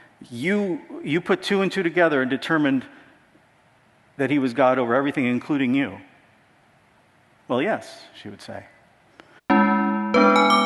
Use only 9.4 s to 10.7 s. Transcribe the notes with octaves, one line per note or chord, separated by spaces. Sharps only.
G#3 C#4 E4
G#3 B3 D4 B4
G#5
D6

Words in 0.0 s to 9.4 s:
You, you put two and two together and determined that he was God over everything, including you. Well, yes, she would say.